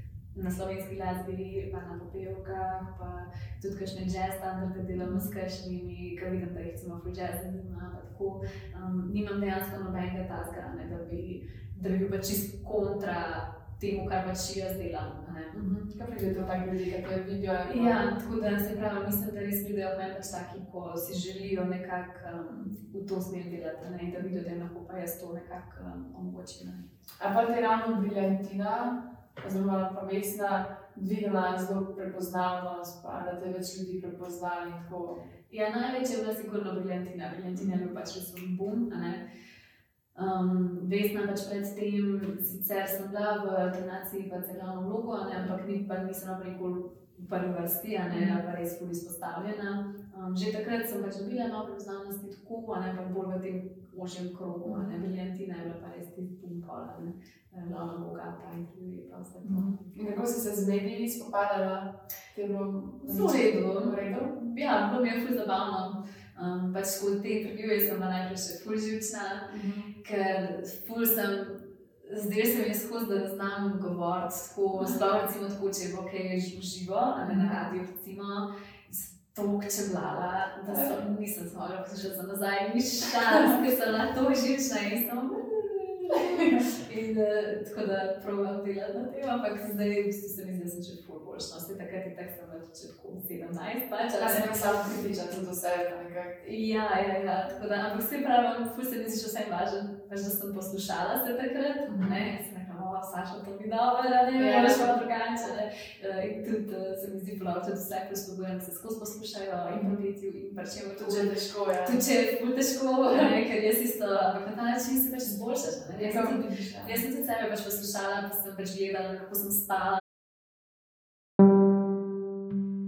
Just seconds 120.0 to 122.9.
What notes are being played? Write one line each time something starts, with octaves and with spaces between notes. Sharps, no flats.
G3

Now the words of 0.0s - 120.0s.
na slovenski glasbi, pa na popevkah, pa tudi kakšne jazz standarde delamo s kakšnimi, ker vidim, da jih cimo full jazz zanima. Tako um, nimam dejansko nobenega taska, ne, da bi, da bi bil pač čist kontra temu, kar pač jaz delam. Mhm. Kaj pride do takih ljudi, ki te vidijo? Ja, tako da se pravi, mislim, da res pridejo meni pač taki, ko si želijo nekako um, v to smer delati ne? da vidijo, da jim lahko pa jaz to nekako um, omogočim. Ne? A pa ti ravno briljantina, oziroma pa vesna, dvignila zelo prepoznavnost, pa da te več ljudi prepoznali. Ja, največ je bila sigurno briljantina, briljantina je bil pač res bum. Um, Vesna pač predtem, sicer sem bila v alternaciji, pa celo vlogo, ne, ampak ni, pa nisem nikoli v prvi vrsti, ne, mm. pa res bolj izpostavljena. Um, že takrat sem pač dobila malo prepoznavnosti, tako, ne, pa bolj v tem ožjem krogu, ne, briljantina je bila pa res tisti pumpola, ne, glavna boga, pa intervjuji, pa vse to. Mm. In kako si se z mediji spopadala? Zelo redo. Ja, bilo mi je fuz zabavno. Um, pač skozi te intervjuje sem bila najprej še fulživčna, mm -hmm. Ker ful sem, zdaj se mi je skozi, da znam govoriti tako, sploh recimo tako, če bo kaj živo, a ne na radiju, recimo, toliko čeblala, da sem, nisem smogla poslušati za nazaj, nič šans, ker sem na to živčna in sem In uh, tako da provodim delati na tem, ampak zdaj v bistvu se mi zdi, da sem že pol boljša. No, Vse takrat je tako, sem na začetku 17, pač. Ja, sem samo kritična tudi do sebe, nekako. Ja, ja, ja, tako da, ampak vse pravim, ful se mi zdi še vse važen, pač da sem poslušala se takrat, mm -hmm. ne, sem o, Saša, to mi dobro, ne Ja. moreš pa drugače. Eh, In tudi eh, se mi zdi prav, tudi vse prispodbujam, da se skozi poslušajo in probiti in pa če To že je težko, ja. Tudi če je ful težko, ne, ker jaz isto, ampak na ta način se pač izboljšaš. ne. Jaz sem tudi Jaz sem tudi sebe pač poslušala, pa sem pač gledala, kako sem spala